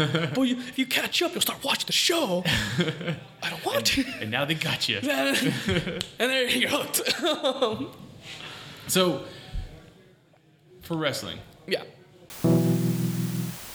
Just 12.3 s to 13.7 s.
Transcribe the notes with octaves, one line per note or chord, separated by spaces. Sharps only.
B2 E3 F#3